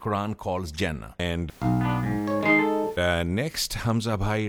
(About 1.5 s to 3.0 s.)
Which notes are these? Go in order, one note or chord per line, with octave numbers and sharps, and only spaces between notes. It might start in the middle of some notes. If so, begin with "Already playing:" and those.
B1 F5
B3 D4
G#2
C#5
D#3 G#3 D#4 C6
A4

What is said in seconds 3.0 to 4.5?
uh, next, Hamza Bhai